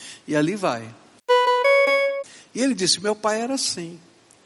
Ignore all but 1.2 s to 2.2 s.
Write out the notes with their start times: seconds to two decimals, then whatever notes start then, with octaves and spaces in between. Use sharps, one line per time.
1.29 B4
1.47 B4
1.64 C#5
1.87 C#5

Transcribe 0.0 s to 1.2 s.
E ali vai.